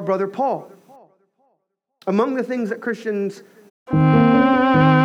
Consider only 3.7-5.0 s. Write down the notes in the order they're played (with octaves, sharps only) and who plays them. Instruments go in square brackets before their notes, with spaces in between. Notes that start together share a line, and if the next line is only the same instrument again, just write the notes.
[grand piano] D#3 [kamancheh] C4
[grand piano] A#3
C#4
C#4
D#3